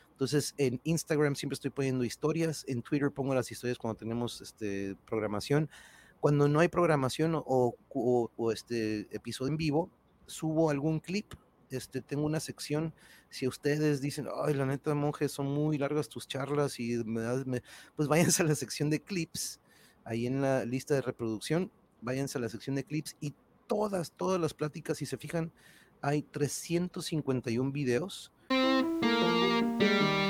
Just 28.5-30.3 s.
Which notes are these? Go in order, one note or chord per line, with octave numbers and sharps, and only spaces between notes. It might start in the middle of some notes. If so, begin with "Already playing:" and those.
Already playing: C4
E4
E4
A3 A#3
F3
G4
A#3
G3 G#3
D#3